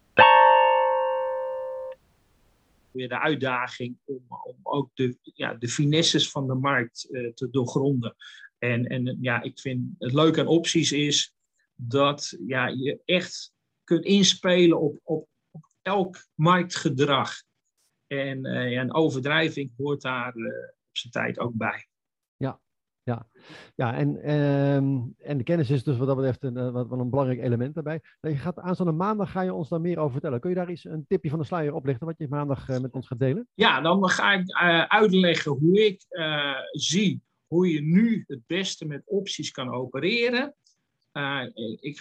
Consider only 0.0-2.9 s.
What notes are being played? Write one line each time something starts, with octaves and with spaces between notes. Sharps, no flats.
C5 D5 A5 A#5 C#6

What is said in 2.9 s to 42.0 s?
weer de uitdaging om, om ook de, ja, de finesses van de markt uh, te doorgronden. En, en ja, ik vind het leuke aan opties is dat ja, je echt kunt inspelen op, op, op elk marktgedrag. En, uh, ja, een overdrijving hoort daar op zijn tijd ook bij. Ja, ja en, ehm, en de kennis is dus wat dat betreft een, wat, wat een belangrijk element daarbij. Je gaat aanstaande maandag ga je ons daar meer over vertellen. Kun je daar eens een tipje van de sluier oplichten wat je maandag uh, met ons gaat delen? Ja, dan ga ik uh, uitleggen hoe ik zie hoe je nu het beste met opties kan opereren. ik